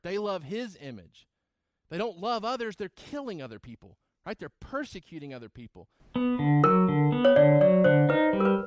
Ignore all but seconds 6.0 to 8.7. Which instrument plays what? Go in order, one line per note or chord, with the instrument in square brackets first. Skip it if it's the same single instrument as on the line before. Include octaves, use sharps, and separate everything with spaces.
[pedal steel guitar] B3
D3
[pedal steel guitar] F#3 [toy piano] A#4
[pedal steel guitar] D3
B3
[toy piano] C#5
[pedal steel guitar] D3 [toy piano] D5
[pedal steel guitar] F#3 [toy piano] D5
[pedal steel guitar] D3 [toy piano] C5
[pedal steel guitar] D#4 [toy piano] B4
[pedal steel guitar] G3
[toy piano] A#4
B4